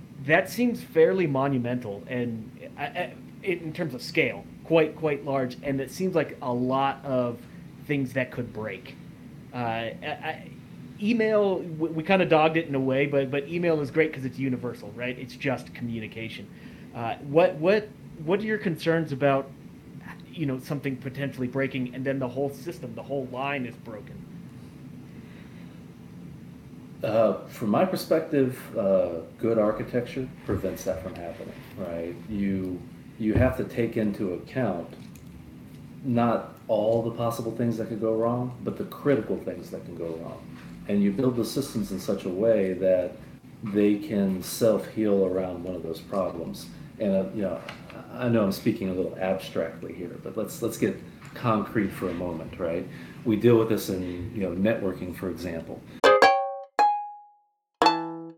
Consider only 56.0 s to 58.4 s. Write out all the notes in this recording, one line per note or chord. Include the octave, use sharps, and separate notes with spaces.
G#4 C5 D5
C#5 G5
G#5
E3 A5